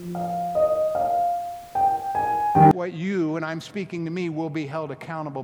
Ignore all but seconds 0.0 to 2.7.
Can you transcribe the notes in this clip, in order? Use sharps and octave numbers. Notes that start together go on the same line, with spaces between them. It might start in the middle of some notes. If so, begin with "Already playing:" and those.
Already playing: F3
F5
D#5
F5
G5
G#5
D#3 G3 G5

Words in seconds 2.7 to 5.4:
what you, and I'm speaking to me, will be held accountable